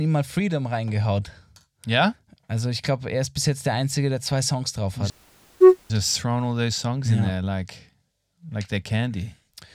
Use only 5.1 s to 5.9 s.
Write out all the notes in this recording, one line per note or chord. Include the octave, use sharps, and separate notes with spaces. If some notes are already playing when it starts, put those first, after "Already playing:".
F#4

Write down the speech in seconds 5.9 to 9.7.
just thrown all those songs in Yeah. there like, like they're candy.